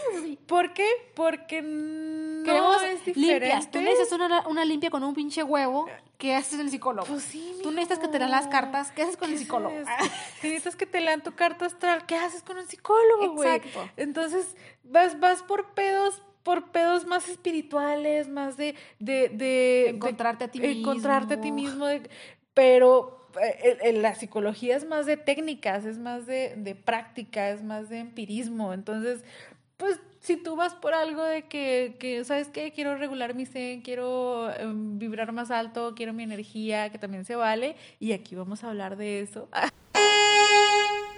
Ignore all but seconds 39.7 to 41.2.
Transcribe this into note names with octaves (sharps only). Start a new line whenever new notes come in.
G#4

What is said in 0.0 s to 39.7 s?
¿Por qué? Porque no Queremos es diferente. Limpias. Tú necesitas una, una, limpia con un pinche huevo. ¿Qué haces el psicólogo? Pues sí, Tú necesitas que te lean las cartas. ¿Qué haces con el psicólogo? necesitas que te lean tu carta astral. ¿Qué haces con un psicólogo, güey? Exacto. Entonces, vas, vas por pedos por pedos más espirituales, más de... de, de encontrarte a ti mismo. Encontrarte a ti mismo. pero eh, la psicología es más de técnicas, es más de, de, práctica, es más de empirismo. Entonces, pues si tú vas por algo de que, que ¿sabes qué? Quiero regular mi zen, quiero em, vibrar más alto, quiero mi energía, que también se vale. Y aquí vamos a hablar de eso.